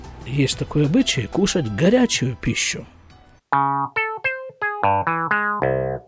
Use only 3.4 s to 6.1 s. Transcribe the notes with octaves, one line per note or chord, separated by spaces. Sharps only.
C#3
A4
C5
G#4
G2
E3
G#3
C2